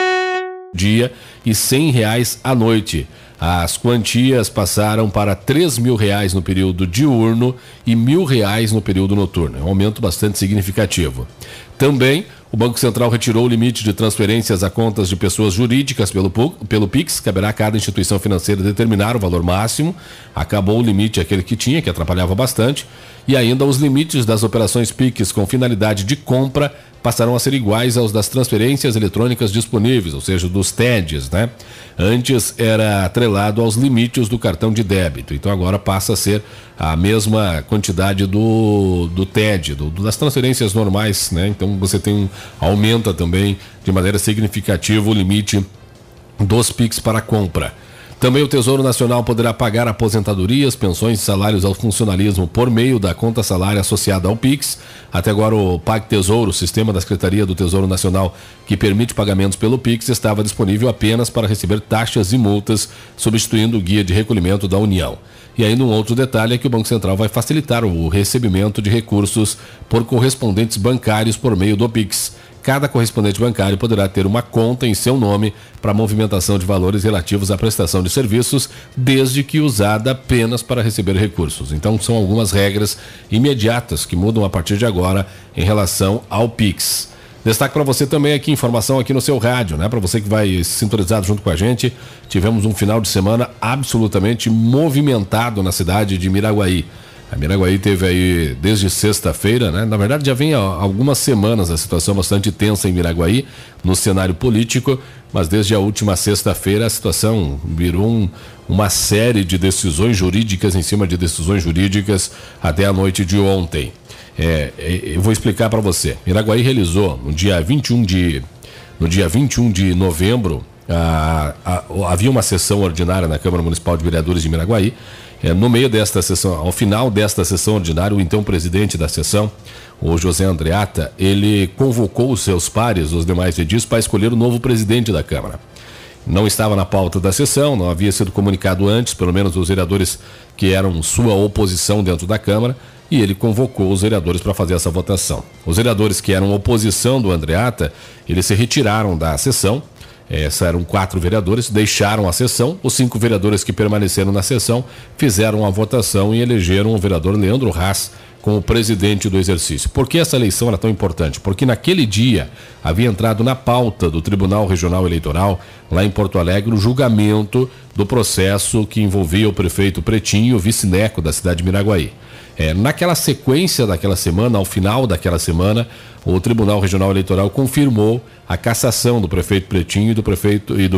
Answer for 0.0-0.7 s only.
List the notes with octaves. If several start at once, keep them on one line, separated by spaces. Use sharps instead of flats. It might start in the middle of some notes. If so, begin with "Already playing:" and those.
Already playing: F#4